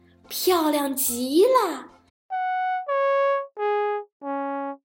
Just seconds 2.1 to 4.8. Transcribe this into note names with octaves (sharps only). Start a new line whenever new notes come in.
F#5
C#5
G#4
C#4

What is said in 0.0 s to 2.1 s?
漂亮极了，